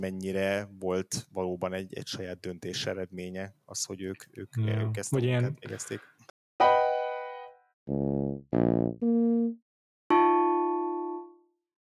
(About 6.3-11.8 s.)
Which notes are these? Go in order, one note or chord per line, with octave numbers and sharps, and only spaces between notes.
B4 D#5 F#5 G5 B5
C#2
A#1
A#3
D#4 F4 A5 C#6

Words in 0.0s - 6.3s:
mennyire volt valóban egy, egy saját döntés eredménye az, hogy ők, ők, ja. ők ezt vagy ilyen, végezték